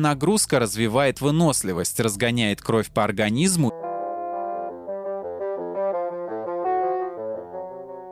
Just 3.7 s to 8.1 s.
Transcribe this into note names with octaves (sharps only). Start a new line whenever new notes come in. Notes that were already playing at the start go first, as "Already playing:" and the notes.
Already playing: E3
G3 F4
G#2
G#2
G3
F2
F2
G3
G3
F2
G3
F2
G3
F3
F3
A2
F3
A2 F#4
F3
F3
A2
F2
F#3
C3
F#3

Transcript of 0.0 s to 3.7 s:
нагрузка развивает выносливость, разгоняет кровь по организму